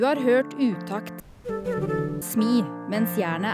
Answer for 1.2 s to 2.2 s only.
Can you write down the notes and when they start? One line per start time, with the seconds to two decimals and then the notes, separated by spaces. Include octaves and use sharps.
1.45 B4
1.49 G3 A4
1.65 F#3 B4
1.73 A4
1.77 D3
1.81 E3 G4
1.88 A4
1.98 D3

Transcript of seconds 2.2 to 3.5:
smi mens jernet